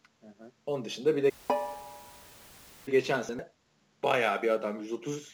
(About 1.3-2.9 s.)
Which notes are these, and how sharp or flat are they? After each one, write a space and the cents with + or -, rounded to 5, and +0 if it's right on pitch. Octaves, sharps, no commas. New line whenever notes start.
D5 +0 G#5 +0 B5 -30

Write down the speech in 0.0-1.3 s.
Onun dışında bir de